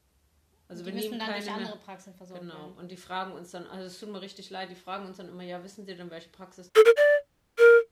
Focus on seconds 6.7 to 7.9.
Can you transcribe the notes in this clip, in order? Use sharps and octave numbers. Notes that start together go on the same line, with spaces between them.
A4
A#4
D5
A#4